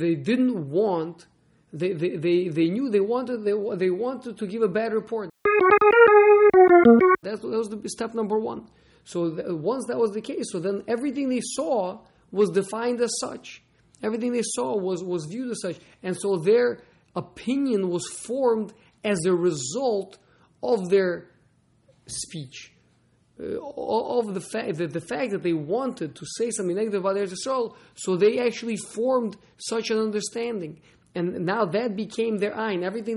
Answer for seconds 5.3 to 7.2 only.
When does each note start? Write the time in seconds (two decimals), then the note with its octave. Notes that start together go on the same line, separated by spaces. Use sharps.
5.45 G#4
5.61 F#4
5.71 G#4
5.81 G#4
5.92 A#4
6.08 G#4
6.53 F#4
6.69 F4
6.85 A#3
7.01 F#4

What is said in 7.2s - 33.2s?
That's, that was the step number one. So the, once that was the case, so then everything they saw was defined as such. Everything they saw was, was viewed as such. And so their opinion was formed as a result of their speech. Uh, of the fact that the fact that they wanted to say something negative about Eretz Yisrael, so they actually formed such an understanding, and now that became their ayn. Everything